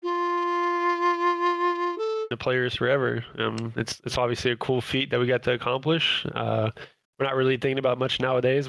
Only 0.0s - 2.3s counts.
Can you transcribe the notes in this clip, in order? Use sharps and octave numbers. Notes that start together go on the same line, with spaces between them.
F4
A4